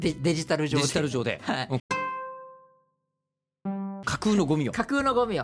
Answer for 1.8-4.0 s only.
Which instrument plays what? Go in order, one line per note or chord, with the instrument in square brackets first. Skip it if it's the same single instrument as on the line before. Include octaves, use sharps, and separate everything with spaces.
[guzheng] C5
[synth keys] G3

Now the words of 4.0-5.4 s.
架空のゴミを。架空のゴミを。